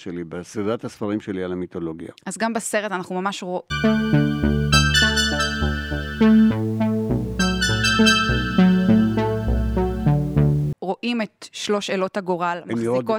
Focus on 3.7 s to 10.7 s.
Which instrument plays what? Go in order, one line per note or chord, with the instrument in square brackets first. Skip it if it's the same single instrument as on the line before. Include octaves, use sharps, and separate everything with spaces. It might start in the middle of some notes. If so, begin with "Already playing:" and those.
Already playing: [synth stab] D2 D6 F#6 G6
A3
D3
D2
D2 E6 G6
F#6 A6
A3
F#6 A6
D3
E6 G6
D2
D2
A3
A2
A3
B1
F#3 E6 G6
F#6 A6
A2
E6 G6
A3
E6 G6
B1
F#3
A2
A3
B1
F#3
D3
D2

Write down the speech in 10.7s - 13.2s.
רואים את שלוש אלות הגורל, הן נראות מחזיקות